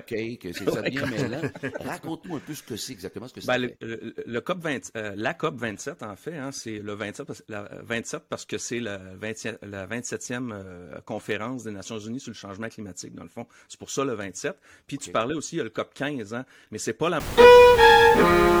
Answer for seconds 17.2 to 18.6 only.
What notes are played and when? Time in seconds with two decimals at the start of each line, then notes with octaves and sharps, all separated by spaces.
17.39 B4
17.77 A#4 G#5 A5
18.15 F3 G#3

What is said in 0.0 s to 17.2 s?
Cupcake, c'est ça devient Raconte-nous un peu ce que c'est exactement, ce que Ben, c'est. le, le- le COP 20, euh, la COP 27 en fait, hein, c'est le 27 parce, la, 27 parce que c'est la, 20e la 27e euh, conférence des Nations Unies sur le changement climatique dans le fond. C'est pour ça le 27. Puis tu parlais aussi il y a le COP 15 hein, mais c'est pas la